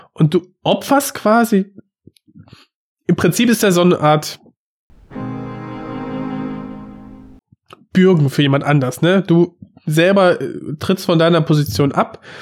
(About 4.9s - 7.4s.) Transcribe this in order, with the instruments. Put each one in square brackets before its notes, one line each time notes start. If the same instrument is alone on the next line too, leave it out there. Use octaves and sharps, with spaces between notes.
[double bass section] B2 D#3 G#3 C4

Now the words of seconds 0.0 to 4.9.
Und du opferst quasi, im Prinzip ist da so eine Art